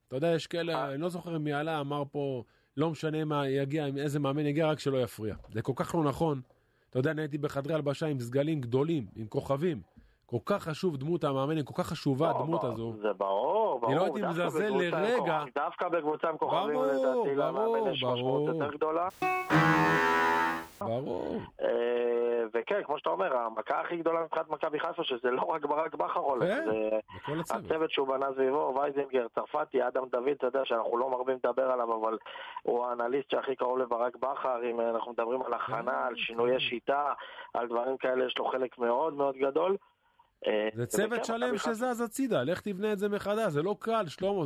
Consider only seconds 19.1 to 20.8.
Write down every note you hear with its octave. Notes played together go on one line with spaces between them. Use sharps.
F#4
E2 G#2 D#3 E3
C4